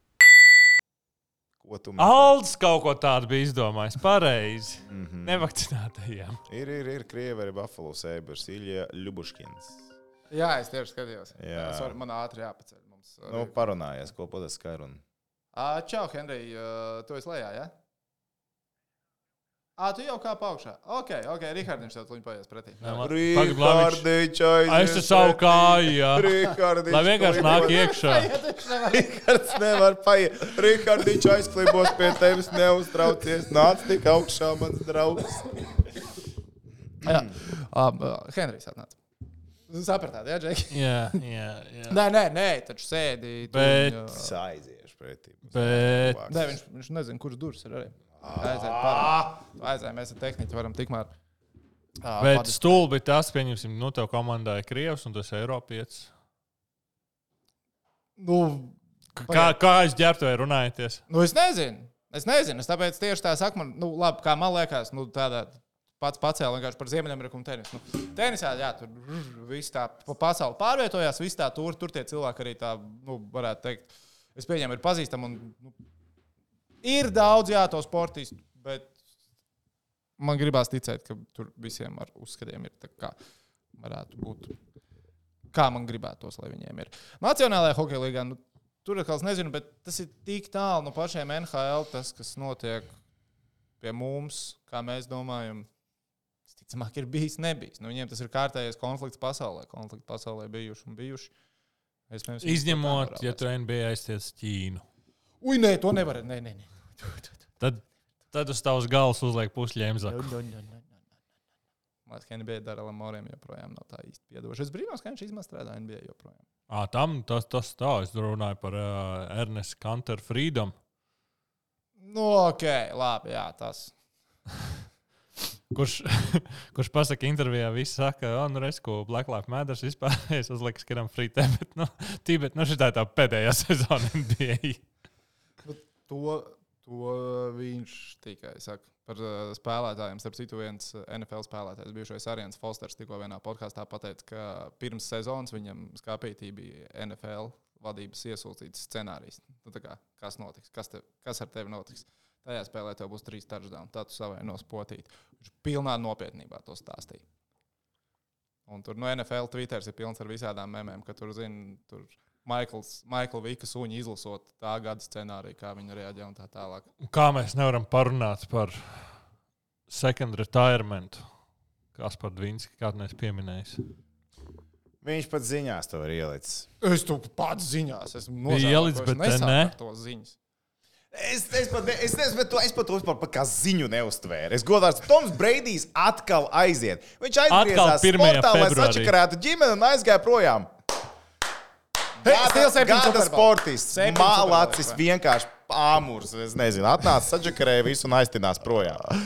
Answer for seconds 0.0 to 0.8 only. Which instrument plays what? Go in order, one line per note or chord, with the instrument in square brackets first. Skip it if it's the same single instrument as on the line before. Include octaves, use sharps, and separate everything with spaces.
[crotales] B6